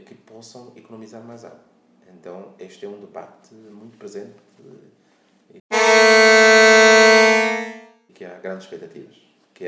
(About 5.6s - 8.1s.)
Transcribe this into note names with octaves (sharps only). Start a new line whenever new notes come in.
A3 A#3